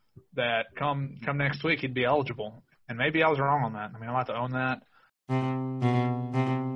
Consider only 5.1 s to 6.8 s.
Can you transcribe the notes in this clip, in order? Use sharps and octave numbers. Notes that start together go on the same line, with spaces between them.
C3
B2
C3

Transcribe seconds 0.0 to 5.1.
that come come next week he'd be eligible, and maybe I was wrong on that. I mean, I'll have to own that.